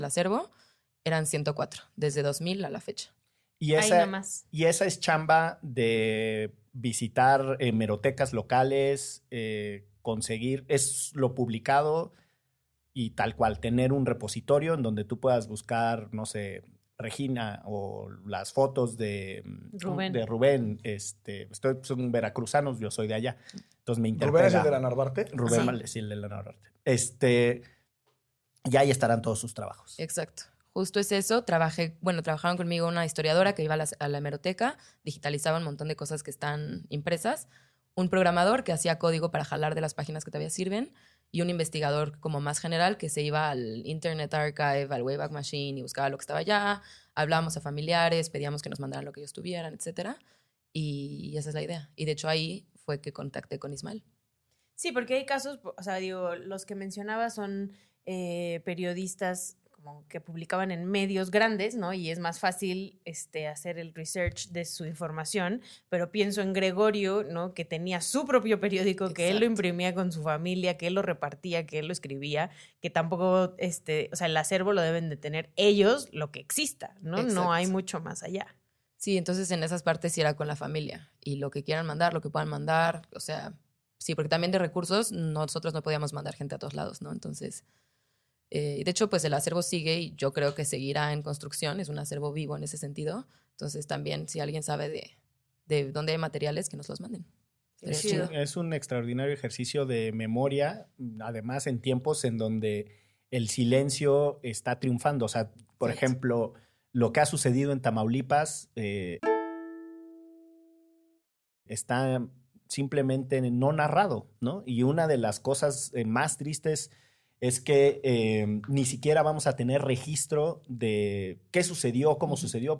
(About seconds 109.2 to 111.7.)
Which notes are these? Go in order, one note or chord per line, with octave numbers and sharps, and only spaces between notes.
E4 A4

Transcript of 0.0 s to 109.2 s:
al acervo, eran 104, desde 2000 a la fecha. Y Ahí esa, nomás. y esa es chamba de visitar hemerotecas locales, eh, conseguir, es lo publicado y tal cual, tener un repositorio en donde tú puedas buscar, no sé, Regina o las fotos de Rubén. De Rubén este, estoy, son veracruzanos, yo soy de allá. Entonces me interpela. ¿Rubén es el de la Narvarte? Rubén Sí. Sí, el de la Narvarte. Este, y ahí estarán todos sus trabajos. Exacto. Justo es eso. Trabajé, bueno, trabajaron conmigo una historiadora que iba a la, a la hemeroteca, digitalizaba un montón de cosas que están impresas. Un programador que hacía código para jalar de las páginas que todavía sirven y un investigador como más general que se iba al Internet Archive, al Wayback Machine y buscaba lo que estaba allá, hablábamos a familiares, pedíamos que nos mandaran lo que ellos tuvieran, etcétera. Y esa es la idea. Y de hecho ahí fue que contacté con Ismael. Sí, porque hay casos, o sea, digo, los que mencionaba son eh, periodistas como que publicaban en medios grandes, ¿no? Y es más fácil este, hacer el research de su información, pero pienso en Gregorio, ¿no? Que tenía su propio periódico, que él lo imprimía con su familia, que él lo repartía, que él lo escribía, que tampoco, este, o sea, el acervo lo deben de tener ellos, lo que exista, ¿no? No hay mucho más allá. Sí, entonces en esas partes sí era con la familia y lo que quieran mandar, lo que puedan mandar, o sea, sí, porque también de recursos nosotros no podíamos mandar gente a todos lados, ¿no? Entonces, eh, de hecho, pues el acervo sigue y yo creo que seguirá en construcción, es un acervo vivo en ese sentido. Entonces, también si alguien sabe de, de dónde hay materiales, que nos los manden. Es, es un extraordinario ejercicio de memoria, además en tiempos en donde el silencio está triunfando. O sea, por ejemplo, lo que ha sucedido en Tamaulipas eh,